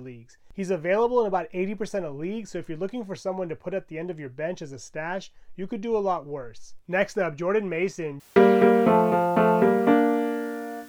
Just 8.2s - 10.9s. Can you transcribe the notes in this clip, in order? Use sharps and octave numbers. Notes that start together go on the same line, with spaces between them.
G3 A#3
G3 A#3
F3 A3
F3
F3 A3
G3 A#3
A#3 D4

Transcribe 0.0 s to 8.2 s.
leagues. He's available in about 80% of leagues, so if you're looking for someone to put at the end of your bench as a stash, you could do a lot worse. Next up, Jordan Mason.